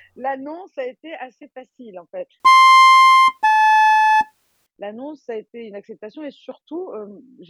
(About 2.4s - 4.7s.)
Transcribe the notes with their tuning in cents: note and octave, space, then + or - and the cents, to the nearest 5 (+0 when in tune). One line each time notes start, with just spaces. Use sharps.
C6 +5
A5 -30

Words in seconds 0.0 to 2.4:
l'annonce a été assez facile en fait.